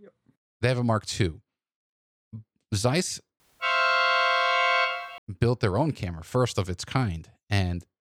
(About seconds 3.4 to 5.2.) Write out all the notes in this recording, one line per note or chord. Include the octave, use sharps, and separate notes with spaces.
C5 E5 F5 C#6